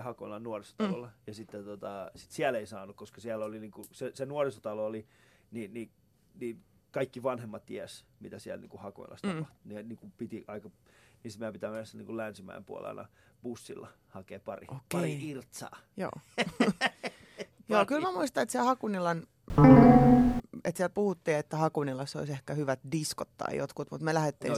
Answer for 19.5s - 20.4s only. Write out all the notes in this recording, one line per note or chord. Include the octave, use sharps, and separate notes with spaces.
D3
C4
C#3
A#3
B3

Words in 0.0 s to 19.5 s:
Hakolan nuorisotalolla. Mm. Ja sitten tota, sit siellä ei saanut, koska siellä oli niinku, se, se nuorisotalo oli, niin, niin, niin kaikki vanhemmat ties, mitä siellä niinku Hakoilassa Mm. tapahtui. Niin, niinku piti aika, niin sit meidän pitää mennä niinku länsimäen puolella bussilla hakea pari, Okei. pari irtsaa. Joo. Joo, kyllä mä muistan, että siellä Hakunilan,